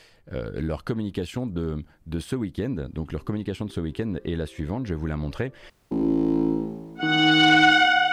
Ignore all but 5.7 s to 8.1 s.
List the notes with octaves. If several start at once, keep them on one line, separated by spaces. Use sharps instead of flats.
A1
D#3 F#5